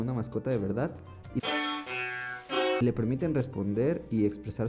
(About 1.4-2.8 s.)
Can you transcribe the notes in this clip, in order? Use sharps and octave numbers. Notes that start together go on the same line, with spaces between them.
A3 B3 D4
B2
C4 D#4 F#4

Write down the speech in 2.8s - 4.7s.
le permiten responder y expresar